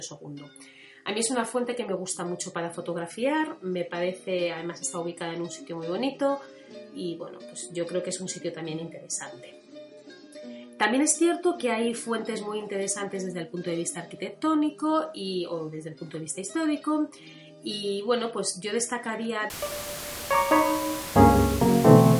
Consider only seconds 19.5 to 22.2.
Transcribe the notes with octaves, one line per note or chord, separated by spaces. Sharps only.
D5
C#5 A#5 D6
D#4 C#5 B5
C#2 G2 A#3 C#4 G#4
C#3 F#3 A#3
B2 D3 E3 A3 C4 A4